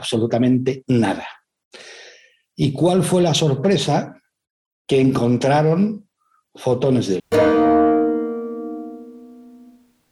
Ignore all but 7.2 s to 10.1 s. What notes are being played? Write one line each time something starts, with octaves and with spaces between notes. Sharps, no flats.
A#3 B3 D#4